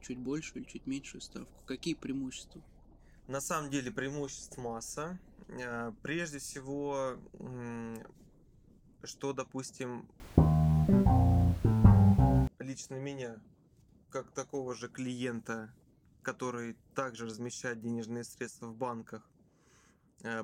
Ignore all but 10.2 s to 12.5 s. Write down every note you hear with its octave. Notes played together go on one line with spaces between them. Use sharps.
D#2
B2 G3
A#1 F2
A2
A#1 G2 G3 G#3
B1 C3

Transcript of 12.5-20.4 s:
лично меня, как такого же клиента, который также размещает денежные средства в банках, э,